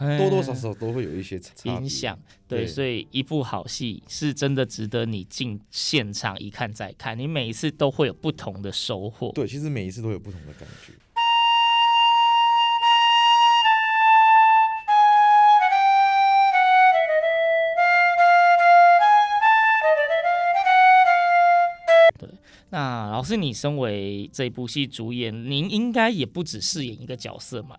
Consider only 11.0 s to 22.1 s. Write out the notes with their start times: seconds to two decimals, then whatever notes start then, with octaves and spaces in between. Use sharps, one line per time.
11.16 A#5
12.81 A#5
13.64 A5
14.88 G#5
15.60 F#5
15.70 G5
16.53 F#5
16.93 E5
17.08 D#5
17.22 E5
17.76 F5
18.18 F5
18.59 F5
19.00 G#5
19.41 A5
19.83 D#5
19.96 D5
20.09 E5
20.23 F5
20.54 G5
20.65 F#5
21.06 F5
21.88 E5